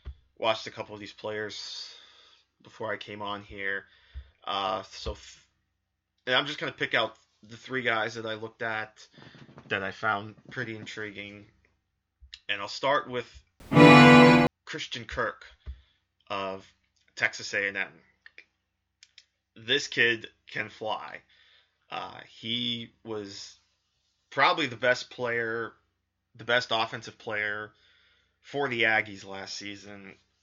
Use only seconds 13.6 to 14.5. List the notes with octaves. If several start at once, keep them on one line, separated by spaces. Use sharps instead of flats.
D3 E3 B3 F4 B4